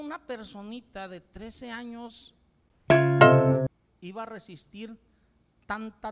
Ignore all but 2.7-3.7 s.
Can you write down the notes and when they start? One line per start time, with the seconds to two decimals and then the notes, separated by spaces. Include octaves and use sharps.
2.90 C#3 F4 E5 G#6
3.21 C3 F4 A4 D#5 E5